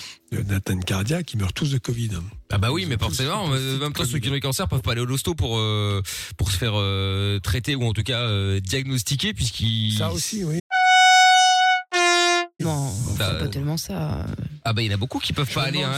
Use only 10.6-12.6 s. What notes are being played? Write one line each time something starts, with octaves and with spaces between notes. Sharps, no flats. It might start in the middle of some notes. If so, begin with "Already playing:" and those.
F#5
F4